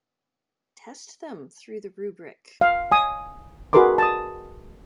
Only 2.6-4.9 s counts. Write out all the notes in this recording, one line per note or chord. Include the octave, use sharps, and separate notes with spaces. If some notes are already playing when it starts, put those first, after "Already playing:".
F5
G#5 D#6
F#4 G#4 A#4 B4 C6 D6
A5 D#6